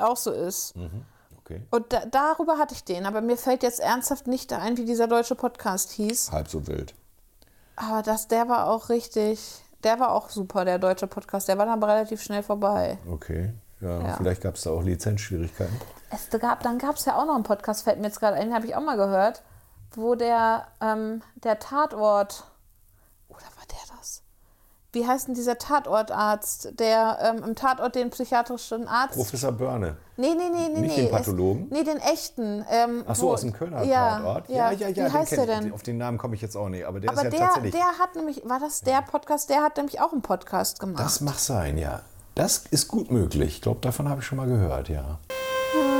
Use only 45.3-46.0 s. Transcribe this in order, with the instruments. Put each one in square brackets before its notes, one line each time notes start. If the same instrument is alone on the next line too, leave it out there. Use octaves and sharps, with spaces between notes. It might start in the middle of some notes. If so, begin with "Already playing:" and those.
Already playing: [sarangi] C5
[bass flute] D#4
C#4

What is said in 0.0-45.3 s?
auch so ist. Mhm. Okay. Und da, darüber hatte ich den. Aber mir fällt jetzt ernsthaft nicht ein, wie dieser deutsche Podcast hieß. Halb so wild. Aber das, der war auch richtig, der war auch super, der deutsche Podcast. Der war dann aber relativ schnell vorbei. Okay. Ja, Ja. vielleicht gab es da auch Lizenzschwierigkeiten. Es gab, dann gab es ja auch noch einen Podcast, fällt mir jetzt gerade ein, den habe ich auch mal gehört, wo der, ähm, der Tatort, oder war der das? Wie heißt denn dieser Tatortarzt, der ähm, im Tatort den psychiatrischen Arzt. Professor Börne. Nee, nee, nee, nee. Nicht nee. den Pathologen? Es, nee, den echten. Ähm, Ach so, wo- aus dem Kölner ja, Tatort. Ja, ja, ja. Wie den heißt der ich. denn? Auf den Namen komme ich jetzt auch nicht. Aber der Aber ist ja der, tatsächlich. der hat nämlich, war das der Podcast, der hat nämlich auch einen Podcast gemacht. das mag sein, ja. Das ist gut möglich. Ich glaube, davon habe ich schon mal gehört, ja.